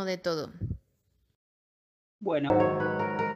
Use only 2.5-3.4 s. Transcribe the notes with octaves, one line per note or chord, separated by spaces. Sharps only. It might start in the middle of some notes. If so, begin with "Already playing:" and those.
Already playing: G#2 D#3 F#3 E5
C#5
B4
A#4
A#4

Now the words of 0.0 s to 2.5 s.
de todo. Bueno,